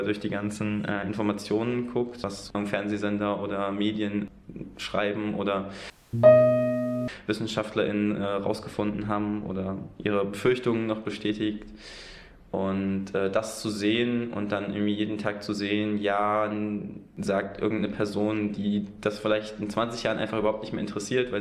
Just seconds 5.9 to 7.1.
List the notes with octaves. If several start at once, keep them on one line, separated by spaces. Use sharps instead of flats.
A#2
B2 D#5